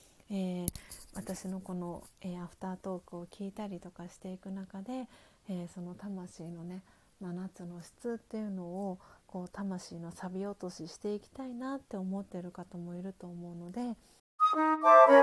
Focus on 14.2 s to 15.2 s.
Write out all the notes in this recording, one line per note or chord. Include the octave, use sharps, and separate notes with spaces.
D#6
D#4
C5 E5 A5 D6
C#4 A#4 C#5 B5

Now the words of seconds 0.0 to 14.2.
えー、私のこの、えー、アフタートークを聞いたりとかしていく中で、えー、その魂のね 7つの質っていうのをこう魂の錆び落とししていきたいなって思ってる方もいると思うので、